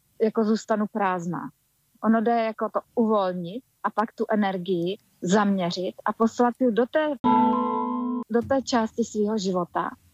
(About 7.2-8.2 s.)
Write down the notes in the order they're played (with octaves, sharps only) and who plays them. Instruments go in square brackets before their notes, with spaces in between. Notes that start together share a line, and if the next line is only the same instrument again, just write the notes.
[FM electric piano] A3 B3 [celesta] B4 A5 B5
[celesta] C6